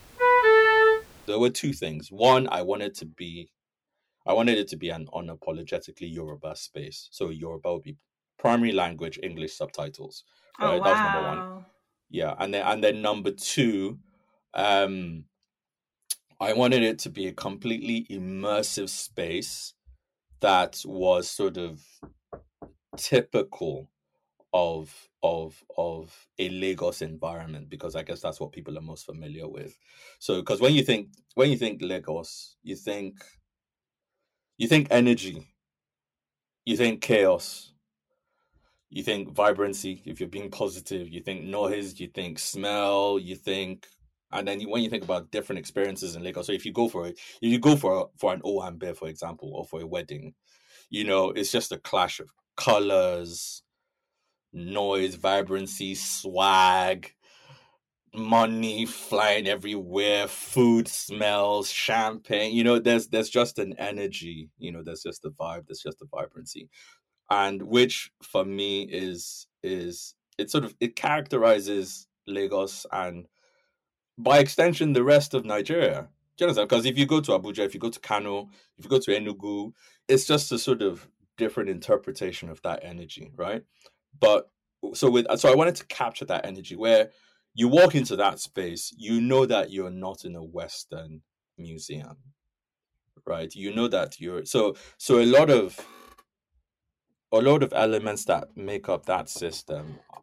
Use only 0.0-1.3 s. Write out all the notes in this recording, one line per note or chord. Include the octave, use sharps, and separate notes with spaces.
B4
A4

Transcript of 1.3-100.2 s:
There were two things. One, I wanted to be I wanted it to be an unapologetically Yoruba space. So Yoruba would be primary language, English subtitles. Right? Oh, wow. That was number one. Yeah. And then and then number two, um, I wanted it to be a completely immersive space that was sort of typical of of of a Lagos environment because I guess that's what people are most familiar with. So because when you think when you think Lagos, you think you think energy, you think chaos, you think vibrancy. If you're being positive, you think noise, you think smell, you think, and then you, when you think about different experiences in Lagos, so if you go for it, if you go for for an Owambe, for example, or for a wedding, you know, it's just a clash of colors, noise, vibrancy, swag, money flying everywhere, food smells, champagne. You know, there's there's just an energy. You know, there's just a vibe. There's just a vibrancy, and which for me is is it sort of it characterizes Lagos and by extension the rest of Nigeria. Because if you go to Abuja, if you go to Kano, if you go to Enugu, it's just a sort of different interpretation of that energy, right? But so with so I wanted to capture that energy where you walk into that space, you know that you're not in a Western museum, right? You know that you're so so a lot of a lot of elements that make up that system,